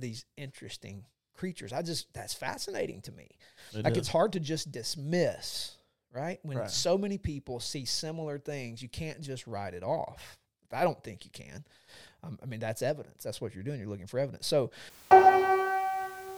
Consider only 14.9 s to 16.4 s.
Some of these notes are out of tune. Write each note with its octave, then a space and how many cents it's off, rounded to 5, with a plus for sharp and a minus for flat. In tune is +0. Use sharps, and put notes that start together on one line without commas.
G4 -45